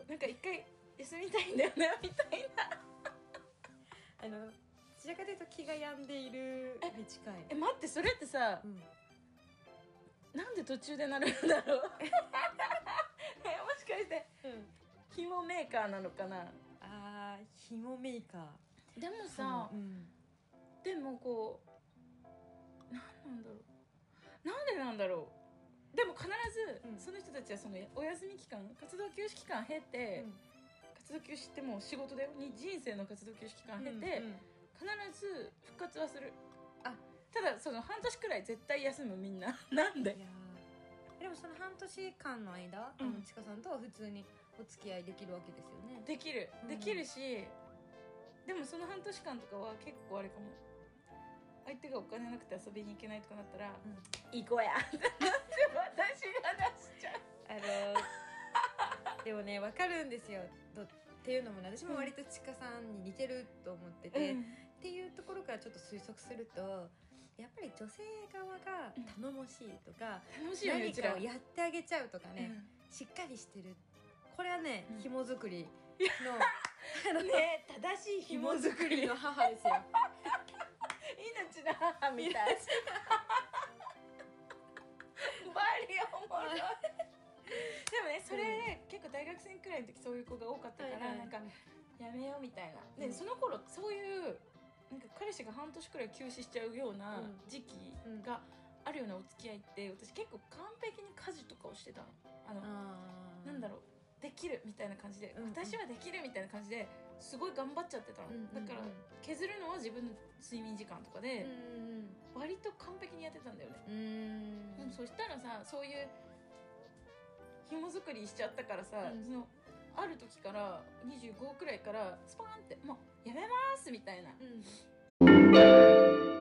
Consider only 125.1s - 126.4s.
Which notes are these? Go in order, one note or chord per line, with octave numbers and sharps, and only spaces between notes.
F2
G2 E4
A4 C5 E5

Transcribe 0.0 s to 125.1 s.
なんか一回休みたいんだよねみたいな。あのどちらかというと気が病んでいるに近い。え待ってそれってさうんなんで途中でなるんだろう。えもしかしてうん。紐メーカーなのかな？あー紐メーカー。でもさ、うんでもこうなんなんだろう？なんでなんだろう？でも必ずうん。その人たちはそのお休み期間活動休止期間経て、活動休止ってもう仕事だよ。に人生の活動休止期間経て、うんうん。必ず復活はする。あただその半年くらい絶対休むみんな。なんで？いやー。でもその半年間の間、うん。ちかさんとは普通にお付き合いできるわけですよね。できる。うん。できるし、でもその半年間とかは結構あれかも。相手がお金なくて遊びに行けないとかなったらうん「行こうや」っ て私が出しちゃう。あのでもね分かるんですよ。どっていうのもね私も割とちかさんに似てると思ってて、っていうところからちょっと推測するとやっぱり女性側が頼もしいとか、楽しいよねう何ちら。かをやってあげちゃうとかね、うしっかりしてる。これはねうん。紐作りのあのんね正しい紐紐作りの作りの母ですよ。命の母みたい。バリおもろい。でもねそれで結構大学生くらいの時そういう子が多かったから、なんかやめようみたいな。で、うんその頃そういうなんか彼氏が半年くらい休止しちゃうようなうん。時期があるようなお付き合いって私結構完璧に家事とかをしてたの。あのなんだろうできるみたいな感じで、うんうん。私はできるみたいな感じですごい頑張っちゃってたの、うんうんうん。だから削るのは自分の睡眠時間とかで、うん割と完璧にやってたんだよね、うんそしたらさそういう紐作りしちゃったからさ、うん。その ある時から25くらいからスパーンって「もうやめます」みたいな。うん